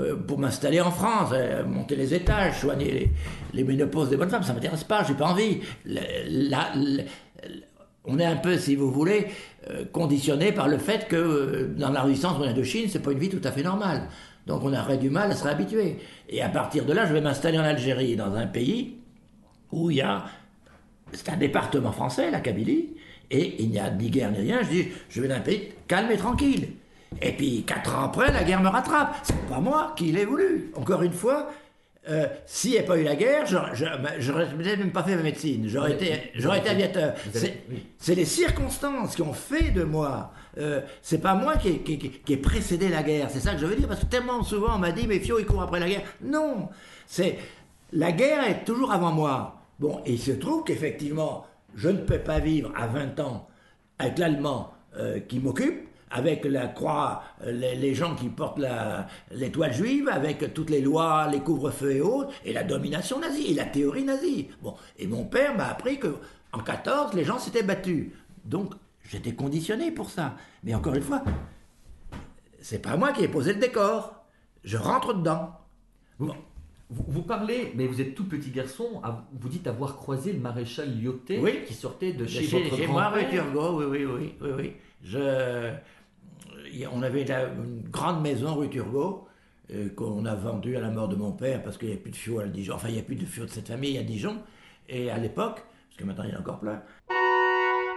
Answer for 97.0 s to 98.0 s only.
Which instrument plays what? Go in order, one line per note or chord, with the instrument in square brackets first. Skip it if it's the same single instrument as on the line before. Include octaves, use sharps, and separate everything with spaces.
[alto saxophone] F#4 [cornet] B4 [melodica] A#5